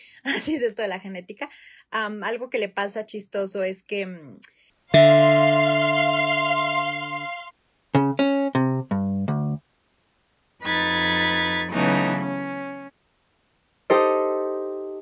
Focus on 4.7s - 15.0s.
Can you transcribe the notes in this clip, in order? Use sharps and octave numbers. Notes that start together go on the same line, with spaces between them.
D3 E5 F5 C6
C#3
C#4
C3
G2
D2
F2 D#4 B4 B5 G#6 A6
C#3 E3 F#3 A3 B3 D#4
C#4
D#4 G4 A4 C5 D#5